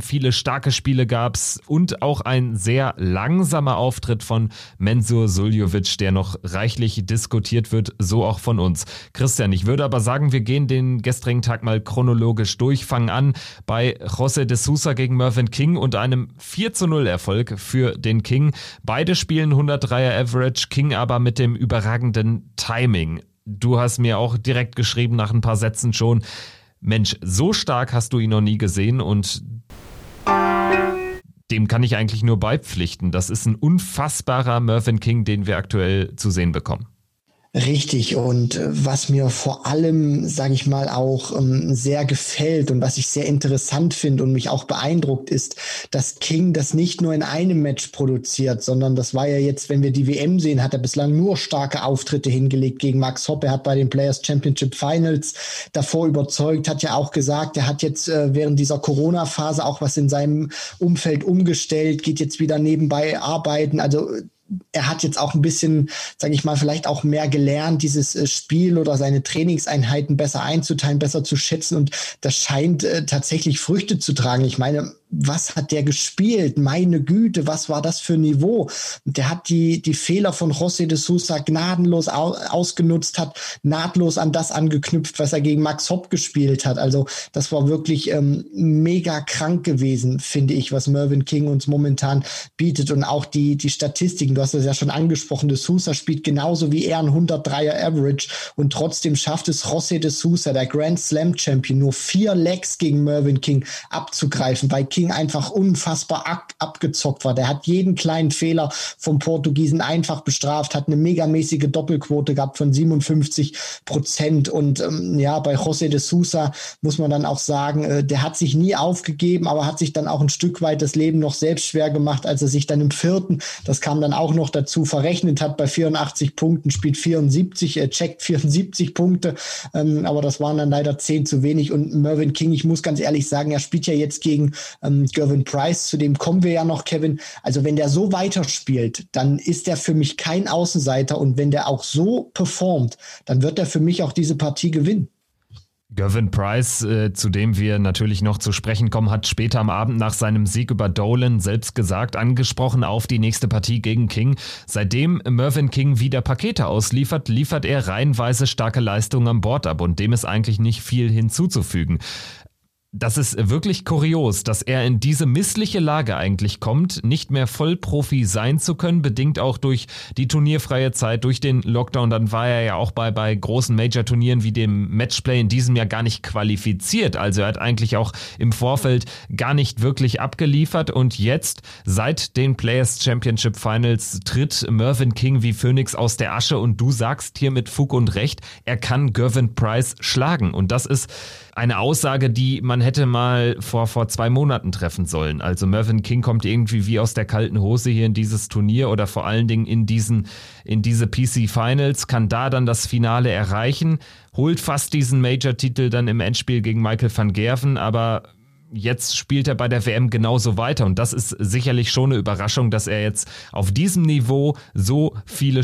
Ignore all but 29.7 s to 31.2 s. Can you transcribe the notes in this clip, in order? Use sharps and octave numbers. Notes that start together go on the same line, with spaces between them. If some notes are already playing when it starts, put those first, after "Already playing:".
G3 F4 G5 A5 D6
F#4 A#6 D#7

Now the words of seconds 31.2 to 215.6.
dem kann ich eigentlich nur beipflichten. Das ist ein unfassbarer Mervyn King, den wir aktuell zu sehen bekommen. Richtig. Und äh, was mir vor allem, sage ich mal, auch ähm, sehr gefällt und was ich sehr interessant finde und mich auch beeindruckt, ist, dass King das nicht nur in einem Match produziert, sondern das war ja jetzt, wenn wir die WM sehen, hat er bislang nur starke Auftritte hingelegt gegen Max Hoppe. Er hat bei den Players Championship Finals davor überzeugt, hat ja auch gesagt, er hat jetzt äh, während dieser Corona-Phase auch was in seinem Umfeld umgestellt, geht jetzt wieder nebenbei arbeiten. Also er hat jetzt auch ein bisschen, sage ich mal, vielleicht auch mehr gelernt, dieses äh, Spiel oder seine Trainingseinheiten besser einzuteilen, besser zu schätzen und das scheint äh, tatsächlich Früchte zu tragen. Ich meine, was hat der gespielt? Meine Güte, was war das für ein Niveau? Der hat die, die Fehler von José de Sousa gnadenlos au, ausgenutzt, hat nahtlos an das angeknüpft, was er gegen Max Hopp gespielt hat. Also das war wirklich ähm, mega krank gewesen, finde ich, was Mervyn King uns momentan bietet. Und auch die, die Statistiken, du hast es ja schon angesprochen, de Sousa spielt genauso wie er ein 103er Average und trotzdem schafft es José de Sousa, der Grand Slam Champion, nur vier Legs gegen Mervyn King abzugreifen. Bei King King einfach unfassbar ab, abgezockt war. Der hat jeden kleinen Fehler vom Portugiesen einfach bestraft, hat eine megamäßige Doppelquote gehabt von 57 Prozent. Und ähm, ja, bei José de Sousa muss man dann auch sagen, äh, der hat sich nie aufgegeben, aber hat sich dann auch ein Stück weit das Leben noch selbst schwer gemacht, als er sich dann im vierten, das kam dann auch noch dazu, verrechnet hat bei 84 Punkten, spielt 74, äh, checkt 74 Punkte, ähm, aber das waren dann leider 10 zu wenig. Und Mervyn King, ich muss ganz ehrlich sagen, er spielt ja jetzt gegen ähm, Gervin Price, zu dem kommen wir ja noch, Kevin. Also wenn der so weiterspielt, dann ist er für mich kein Außenseiter und wenn der auch so performt, dann wird er für mich auch diese Partie gewinnen. Gervin Price, äh, zu dem wir natürlich noch zu sprechen kommen, hat später am Abend nach seinem Sieg über Dolan selbst gesagt, angesprochen auf die nächste Partie gegen King. Seitdem Mervyn King wieder Pakete ausliefert, liefert er reihenweise starke Leistungen am Bord ab und dem ist eigentlich nicht viel hinzuzufügen das ist wirklich kurios, dass er in diese missliche Lage eigentlich kommt, nicht mehr Vollprofi sein zu können, bedingt auch durch die turnierfreie Zeit, durch den Lockdown. Dann war er ja auch bei, bei großen Major-Turnieren wie dem Matchplay in diesem Jahr gar nicht qualifiziert. Also er hat eigentlich auch im Vorfeld gar nicht wirklich abgeliefert. Und jetzt, seit den Players Championship Finals, tritt Mervyn King wie Phoenix aus der Asche und du sagst hier mit Fug und Recht, er kann Gervin Price schlagen. Und das ist eine Aussage, die man hätte mal vor, vor zwei Monaten treffen sollen. Also Mervyn King kommt irgendwie wie aus der kalten Hose hier in dieses Turnier oder vor allen Dingen in diesen, in diese PC Finals, kann da dann das Finale erreichen, holt fast diesen Major-Titel dann im Endspiel gegen Michael van Gerven, aber jetzt spielt er bei der WM genauso weiter. Und das ist sicherlich schon eine Überraschung, dass er jetzt auf diesem Niveau so viele